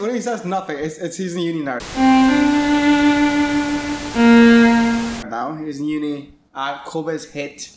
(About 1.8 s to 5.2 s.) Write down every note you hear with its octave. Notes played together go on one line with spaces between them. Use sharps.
C4
D4
A#3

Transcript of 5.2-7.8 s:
Now he's in uni. Uh, COVID's hit.